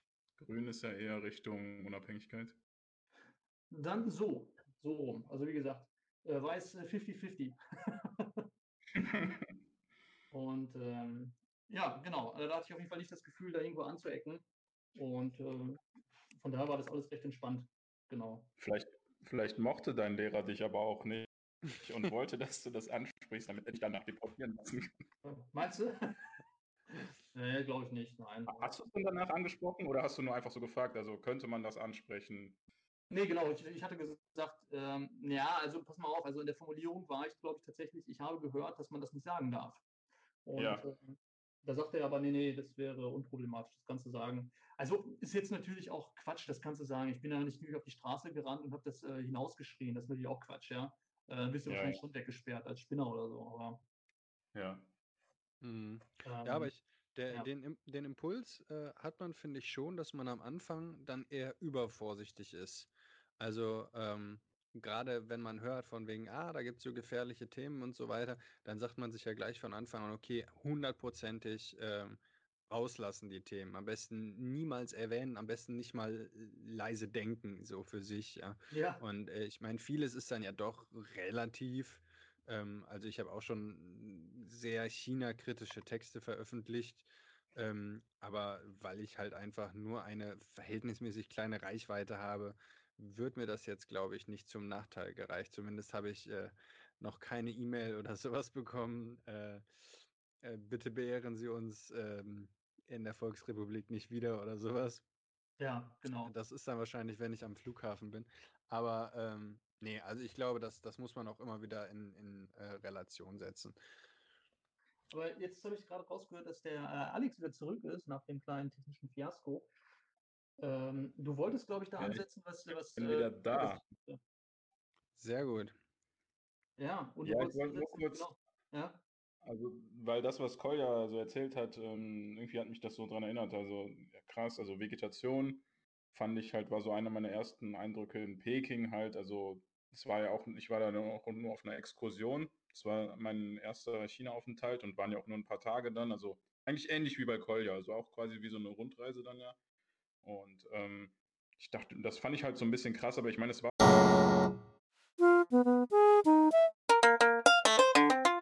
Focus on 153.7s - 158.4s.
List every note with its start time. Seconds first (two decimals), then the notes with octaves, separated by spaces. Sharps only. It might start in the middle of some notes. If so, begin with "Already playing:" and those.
153.80 C#2 F#2 A2 A#3
155.20 F4
155.52 B3
155.65 B3
155.91 G#4
156.25 D#4
156.52 E5
156.89 A#4
157.03 A#3
157.21 A#3
157.46 F5
157.65 A3
157.79 C5
157.95 D3
158.10 C4
158.25 F4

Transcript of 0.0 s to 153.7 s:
Grün ist ja eher Richtung Unabhängigkeit. Dann so, so rum. Also wie gesagt, äh, weiß 50-50. Äh, Und ähm, ja, genau. Also da hatte ich auf jeden Fall nicht das Gefühl, da irgendwo anzuecken. Und äh, von daher war das alles recht entspannt. Genau. Vielleicht, vielleicht mochte dein Lehrer dich aber auch nicht und wollte, dass du das ansprichst, damit er dich danach deportieren lassen kann. Meinst du? nee, glaube ich nicht. Nein. Hast du es dann danach angesprochen oder hast du nur einfach so gefragt? Also könnte man das ansprechen? Nee, genau. Ich, ich hatte gesagt, ähm, ja, also pass mal auf, also in der Formulierung war ich, glaube ich, tatsächlich, ich habe gehört, dass man das nicht sagen darf. Und ja. äh, da sagt er aber, nee, nee, das wäre unproblematisch, das kannst du sagen. Also ist jetzt natürlich auch Quatsch, das kannst du sagen. Ich bin ja nicht auf die Straße gerannt und habe das äh, hinausgeschrien. Das ist natürlich auch Quatsch, ja. Äh, bist du ja, wahrscheinlich ja. schon weggesperrt als Spinner oder so, aber. Ja. Mhm. Ähm, ja, aber ich, der, ja. den, den Impuls äh, hat man, finde ich, schon, dass man am Anfang dann eher übervorsichtig ist. Also, ähm, gerade wenn man hört von wegen, ah, da gibt es so gefährliche Themen und so weiter, dann sagt man sich ja gleich von Anfang an, okay, hundertprozentig ähm, rauslassen die Themen. Am besten niemals erwähnen, am besten nicht mal leise denken, so für sich. Ja. ja. Und äh, ich meine, vieles ist dann ja doch relativ Ähm, also ich habe auch schon sehr China-kritische Texte veröffentlicht, ähm, aber weil ich halt einfach nur eine verhältnismäßig kleine Reichweite habe, wird mir das jetzt, glaube ich, nicht zum Nachteil gereicht. Zumindest habe ich äh, noch keine E-Mail oder sowas bekommen. Äh, äh, bitte beehren Sie uns ähm, in der Volksrepublik nicht wieder oder sowas. Ja, genau. Das ist dann wahrscheinlich, wenn ich am Flughafen bin. Aber ähm, nee, also ich glaube, das, das muss man auch immer wieder in, in äh, Relation setzen. Aber jetzt habe ich gerade rausgehört, dass der äh, Alex wieder zurück ist nach dem kleinen technischen Fiasko. Ähm, du wolltest, glaube ich, da Ja, ansetzen, was. was bin äh, wieder da. Sehr gut. Ja, und du Ja, ich wolltest wollte nur kurz- genau. Ja, Also, weil das, was Kolja so erzählt hat, ähm, irgendwie hat mich das so dran erinnert. Also, ja, krass, also Vegetation fand ich halt, war so einer meiner ersten Eindrücke in Peking halt. Also, es war ja auch, ich war da auch nur auf einer Exkursion. Das war mein erster China-Aufenthalt und waren ja auch nur ein paar Tage dann. Also, eigentlich ähnlich wie bei Kolja, also auch quasi wie so eine Rundreise dann ja. Und ähm, ich dachte, das fand ich halt so ein bisschen krass, aber ich meine, es war